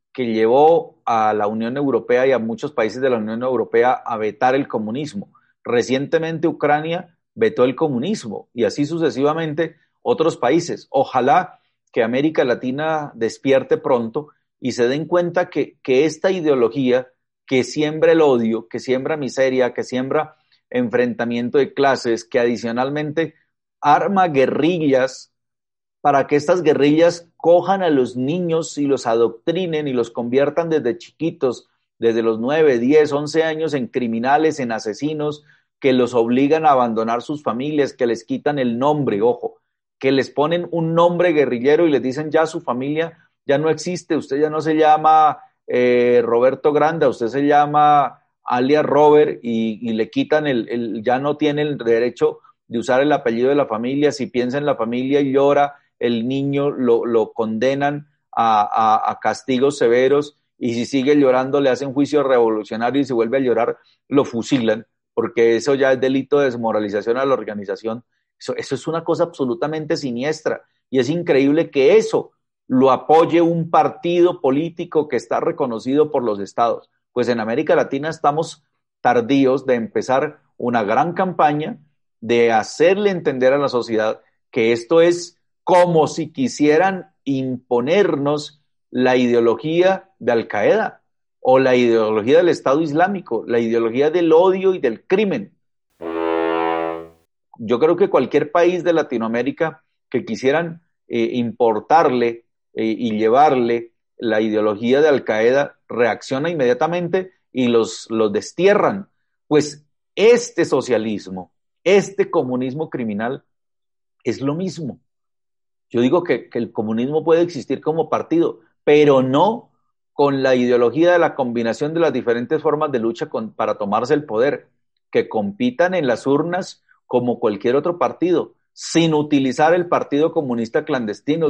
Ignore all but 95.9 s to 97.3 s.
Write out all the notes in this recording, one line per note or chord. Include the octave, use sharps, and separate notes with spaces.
E2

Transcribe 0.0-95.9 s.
que llevó a la Unión Europea y a muchos países de la Unión Europea a vetar el comunismo. Recientemente Ucrania vetó el comunismo y así sucesivamente otros países. Ojalá que América Latina despierte pronto y se den cuenta que, que esta ideología que siembra el odio, que siembra miseria, que siembra enfrentamiento de clases, que adicionalmente arma guerrillas para que estas guerrillas cojan a los niños y los adoctrinen y los conviertan desde chiquitos, desde los 9, 10, 11 años en criminales, en asesinos, que los obligan a abandonar sus familias, que les quitan el nombre, ojo, que les ponen un nombre guerrillero y les dicen ya su familia ya no existe, usted ya no se llama eh, Roberto Granda, usted se llama alias Robert y, le quitan el, ya no tiene el derecho de usar el apellido de la familia, si piensa en la familia y llora, el niño lo, condenan a, castigos severos y si sigue llorando le hacen juicio revolucionario y si vuelve a llorar lo fusilan, porque eso ya es delito de desmoralización a la organización. Eso, eso es una cosa absolutamente siniestra y es increíble que eso lo apoye un partido político que está reconocido por los estados. Pues en América Latina estamos tardíos de empezar una gran campaña de hacerle entender a la sociedad que esto es como si quisieran imponernos la ideología de Al Qaeda o la ideología del Estado Islámico, la ideología del odio y del crimen.